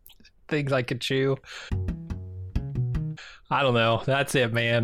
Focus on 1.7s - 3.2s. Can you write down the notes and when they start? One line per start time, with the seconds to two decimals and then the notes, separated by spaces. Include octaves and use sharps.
1.72 F#2
1.88 E3
2.10 F#2
2.56 C#3
2.75 B2
2.95 D#3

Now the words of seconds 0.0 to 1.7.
things I could chew.